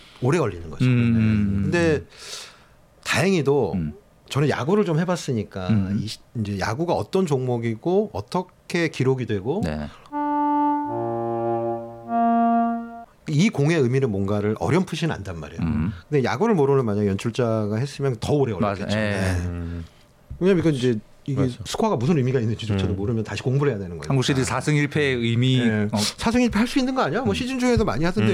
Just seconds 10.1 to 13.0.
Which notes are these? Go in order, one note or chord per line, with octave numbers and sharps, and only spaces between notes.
D4
A#2
A#3